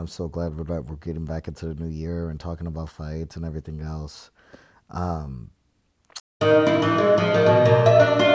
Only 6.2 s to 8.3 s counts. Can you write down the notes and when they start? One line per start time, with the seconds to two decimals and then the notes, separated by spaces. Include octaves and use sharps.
6.41 D#3
6.67 E4
6.82 E3
6.98 G#3
7.18 F3
7.34 D#3
7.46 B2
7.65 A#2
7.86 E5
8.00 D4
8.19 F4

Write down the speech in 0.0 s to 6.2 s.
I'm so glad we're, we're getting back into the new year and talking about fights and everything else. Um,